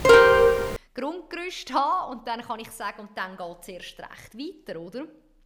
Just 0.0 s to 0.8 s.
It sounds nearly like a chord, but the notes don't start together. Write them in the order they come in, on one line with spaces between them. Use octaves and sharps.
C5 A#4 G4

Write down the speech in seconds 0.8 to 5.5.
Grundgerüst haben und dann kann ich sagen, und dann geht es erst recht weiter, oder?